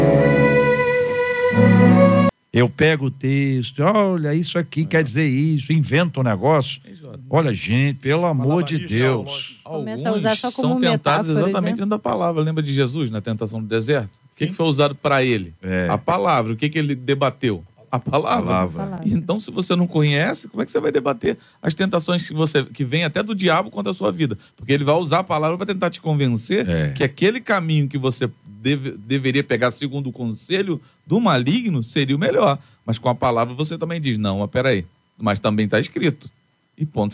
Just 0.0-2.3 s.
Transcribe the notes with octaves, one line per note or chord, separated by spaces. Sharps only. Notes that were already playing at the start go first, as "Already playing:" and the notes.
Already playing: D2 C#3 E3
B4
B4
A2 F#3 B3
C#5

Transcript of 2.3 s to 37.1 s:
Eu pego o texto, olha, isso aqui quer dizer isso, invento um negócio. Olha, gente, pelo amor de Deus. Começa a usar só como são tentados metáforas, exatamente né? dentro da palavra. Lembra de Jesus na tentação do deserto? O que, que foi usado para ele? É. A palavra. O que, que ele debateu? A palavra. Palavra. Palavra. Então, se você não conhece, como é que você vai debater as tentações que você que vem até do diabo contra a sua vida? Porque ele vai usar a palavra para tentar te convencer É. que aquele caminho que você deve- deveria pegar segundo o conselho do maligno seria o melhor. Mas com a palavra você também diz: não, mas peraí. Mas também está escrito. E ponto